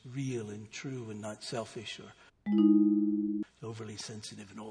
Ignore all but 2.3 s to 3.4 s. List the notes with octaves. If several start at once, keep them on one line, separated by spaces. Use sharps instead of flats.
G#3
E4
D#4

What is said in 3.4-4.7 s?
overly sensitive and all